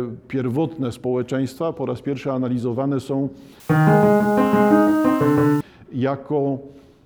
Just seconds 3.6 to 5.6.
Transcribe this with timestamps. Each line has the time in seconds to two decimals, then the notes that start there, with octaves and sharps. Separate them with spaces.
3.69 D#3
3.87 G#3
4.03 G#3
4.20 G#3
4.37 C4
4.53 G#3
4.71 D#4
4.87 D#4
5.04 C4
5.21 D3
5.37 D3